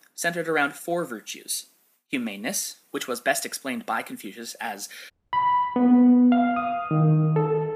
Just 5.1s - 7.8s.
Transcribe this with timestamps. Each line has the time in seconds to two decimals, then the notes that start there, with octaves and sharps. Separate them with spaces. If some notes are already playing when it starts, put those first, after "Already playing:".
5.33 B5
5.76 B3
6.32 F5
6.56 D#6
6.91 D#3
7.36 A4